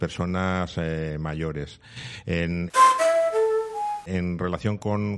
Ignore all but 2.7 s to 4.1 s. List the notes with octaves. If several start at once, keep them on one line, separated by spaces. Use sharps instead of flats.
C6
E5
A4
G#5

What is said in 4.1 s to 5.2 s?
en relación con,